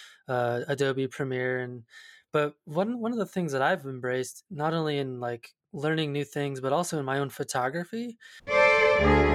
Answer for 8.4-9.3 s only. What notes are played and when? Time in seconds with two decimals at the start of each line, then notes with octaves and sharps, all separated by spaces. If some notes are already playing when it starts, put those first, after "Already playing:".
8.50 A4 C5 D5
9.00 D2 G#4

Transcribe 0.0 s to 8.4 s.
uh, Adobe Premiere. And but one one of the things that I've embraced, not only in like learning new things, but also in my own photography,